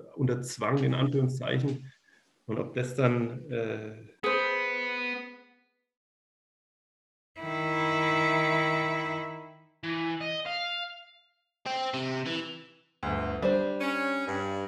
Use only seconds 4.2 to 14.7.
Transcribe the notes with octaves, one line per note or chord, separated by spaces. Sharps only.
B3 G#4 C5
D#3 E4
E3
D#5
F5
C4
C3
E3
G1 D2
G3 D4 C5
C#4
G2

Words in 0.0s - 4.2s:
unter Zwang in Anführungszeichen. Und ob das dann äh,